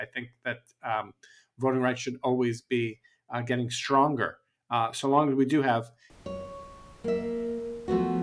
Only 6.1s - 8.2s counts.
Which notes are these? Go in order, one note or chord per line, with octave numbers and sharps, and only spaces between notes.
C#5
A#3 E5
F3 A3 B3 F#4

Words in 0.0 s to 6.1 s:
I think that um, voting rights should always be uh, getting stronger, uh, so long as we do have